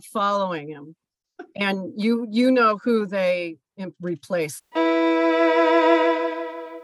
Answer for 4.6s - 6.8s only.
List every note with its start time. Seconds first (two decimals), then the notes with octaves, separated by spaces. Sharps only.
4.75 E4 B4